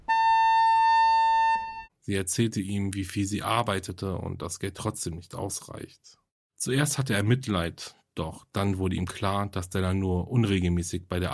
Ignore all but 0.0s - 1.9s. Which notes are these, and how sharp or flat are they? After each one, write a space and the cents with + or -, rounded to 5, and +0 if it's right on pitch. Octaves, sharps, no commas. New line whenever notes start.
A5 +40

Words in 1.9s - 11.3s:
Sie erzählte ihm, wie viel sie arbeitete und das Geld trotzdem nicht ausreicht. Zuerst hatte er Mitleid, doch dann wurde ihm klar, dass Della nur unregelmäßig bei der